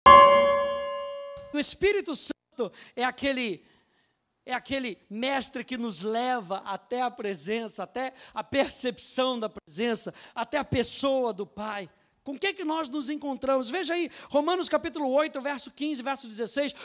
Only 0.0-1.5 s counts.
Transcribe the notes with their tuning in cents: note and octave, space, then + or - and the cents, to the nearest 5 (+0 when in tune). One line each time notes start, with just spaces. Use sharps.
C#5 +30 C6 +0